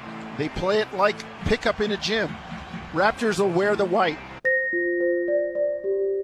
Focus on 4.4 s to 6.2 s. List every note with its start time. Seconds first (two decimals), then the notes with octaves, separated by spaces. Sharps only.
4.45 C5 A#6
4.73 F4
5.00 C5
5.28 D5
5.55 D5
5.84 G4